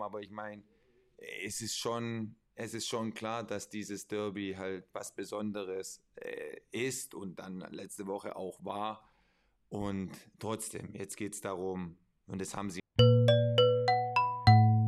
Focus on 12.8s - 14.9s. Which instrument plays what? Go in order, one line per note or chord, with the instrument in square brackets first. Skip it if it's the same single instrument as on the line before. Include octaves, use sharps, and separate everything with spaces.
[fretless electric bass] A#2 [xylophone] B4
[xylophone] D5
B4
F#5
B5
[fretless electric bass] A2 [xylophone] F#5